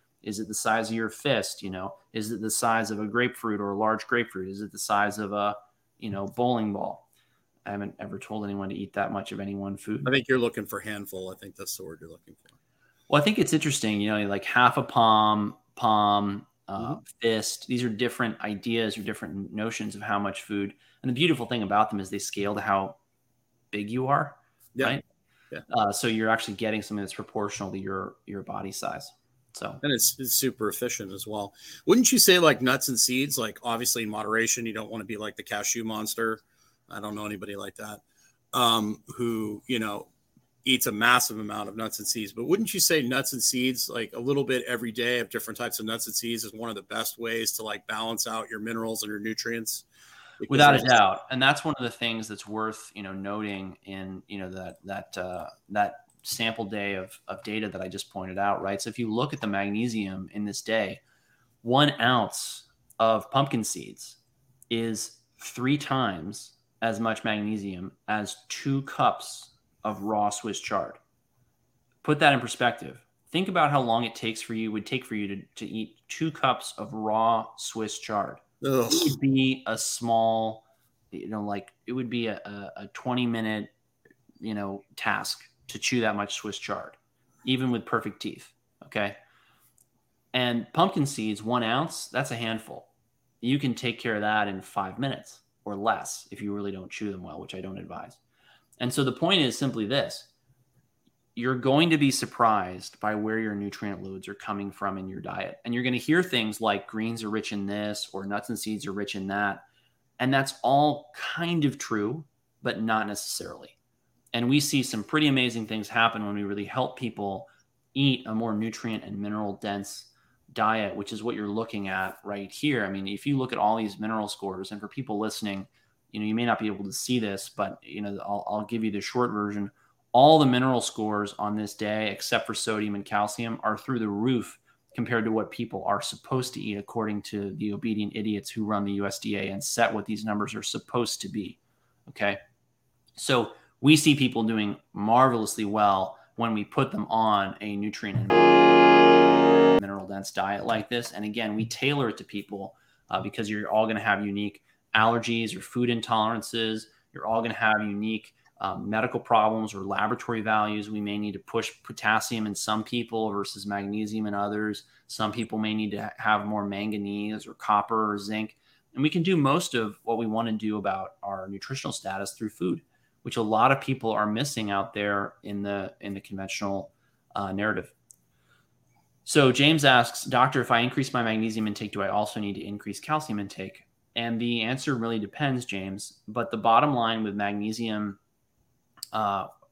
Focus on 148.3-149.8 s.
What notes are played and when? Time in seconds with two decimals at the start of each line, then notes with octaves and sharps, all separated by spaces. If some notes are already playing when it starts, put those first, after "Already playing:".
Already playing: F#2 D#3 A#3 F4 G#4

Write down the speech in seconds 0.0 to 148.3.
is it the size of your fist you know? Is it the size of a grapefruit or a large grapefruit? Is it the size of a you know bowling ball? I haven't ever told anyone to eat that much of any one food. I think you're looking for handful. I think that's the word you're looking for. Well i think it's interesting you know like half a palm palm uh, mm-hmm. fist. These are different ideas or different notions of how much food. And the beautiful thing about them is they scale to how big you are. Yeah. Right. Yeah. Uh, so you're actually getting something that's proportional to your your body size. So and it's, it's super efficient as well. Wouldn't you say like nuts and seeds? Like obviously in moderation, you don't want to be like the cashew monster. I don't know anybody like that um, who you know eats a massive amount of nuts and seeds. But wouldn't you say nuts and seeds, like a little bit every day of different types of nuts and seeds, is one of the best ways to like balance out your minerals and your nutrients? Without a doubt. And that's one of the things that's worth you know noting in you know that that uh, that sample day of, of data that i just pointed out right? So if you look at the magnesium in this day one ounce of pumpkin seeds is three times as much magnesium as two cups of raw swiss chard. Put that in perspective. Think about how long it takes for you would take for you to, to eat two cups of raw swiss chard Ugh. it would be a small, you know, like it would be a, a, a 20 minute, you know, task to chew that much Swiss chard, even with perfect teeth. Okay. And pumpkin seeds, one ounce, that's a handful. You can take care of that in five minutes or less if you really don't chew them well, which I don't advise. And so the point is simply this you're going to be surprised by where your nutrient loads are coming from in your diet. And you're going to hear things like greens are rich in this or nuts and seeds are rich in that. And that's all kind of true, but not necessarily. And we see some pretty amazing things happen when we really help people eat a more nutrient and mineral dense diet, which is what you're looking at right here. I mean, if you look at all these mineral scores, and for people listening, you know, you may not be able to see this, but you know, I'll, I'll give you the short version all the mineral scores on this day, except for sodium and calcium, are through the roof compared to what people are supposed to eat, according to the obedient idiots who run the USDA and set what these numbers are supposed to be. Okay. So we see people doing marvelously well when we put them on a nutrient and